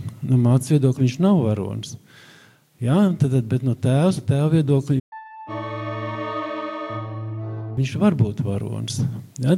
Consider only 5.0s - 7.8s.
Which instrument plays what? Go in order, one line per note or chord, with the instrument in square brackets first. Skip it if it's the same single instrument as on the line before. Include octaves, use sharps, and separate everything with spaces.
[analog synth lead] A5
[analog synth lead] A2 [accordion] A3 D5 C#6 [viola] D#4
[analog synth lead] D#6
A2
[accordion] D#2 A3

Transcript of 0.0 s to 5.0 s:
No mātes viedokļa viņš nav varonis. Ja, tad, bet no tēvs, tēva viedokļa